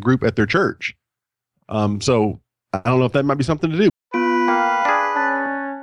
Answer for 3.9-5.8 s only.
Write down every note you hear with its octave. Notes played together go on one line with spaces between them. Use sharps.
B3 F4 B4 D7
A#3 F5 G5
D4 G#4
C#4 A5 F#6 A6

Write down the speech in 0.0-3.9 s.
group at their church. Um, so I don't know if that might be something to do.